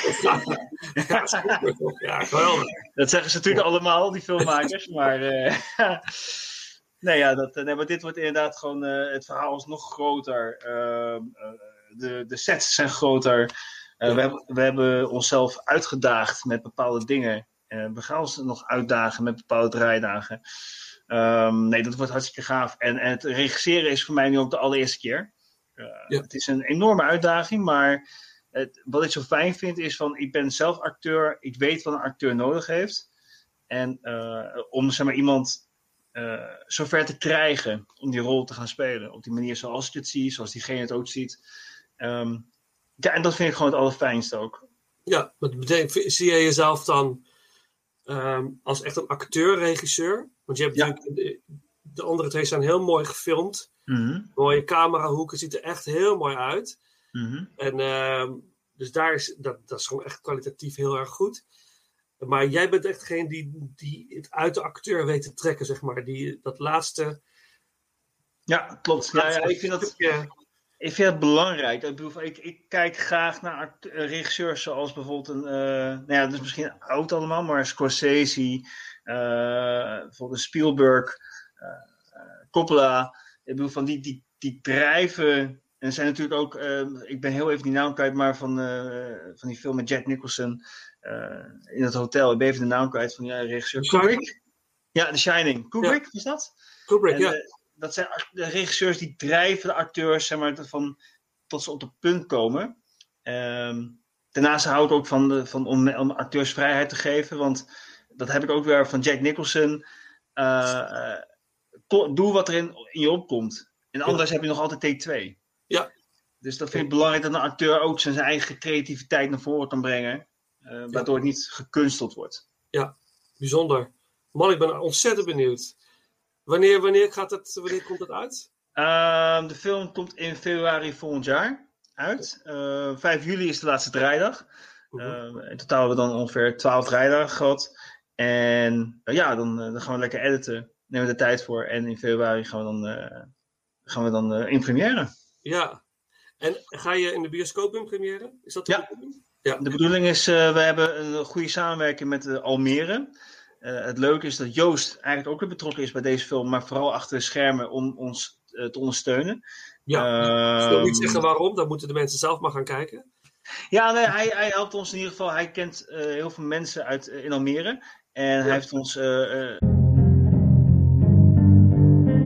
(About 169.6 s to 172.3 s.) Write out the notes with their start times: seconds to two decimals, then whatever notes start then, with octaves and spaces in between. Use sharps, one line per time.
169.62 F2 C3 G#3 C4
169.97 F2 C3 G3 A#3
170.26 G#3
170.32 F2 C3 D#3 G3
170.67 F2 C3
171.01 G2 D3 F3 G#3
171.36 G2 D3 A#3 D4
171.72 G2 D3
172.06 D3 G#3 C4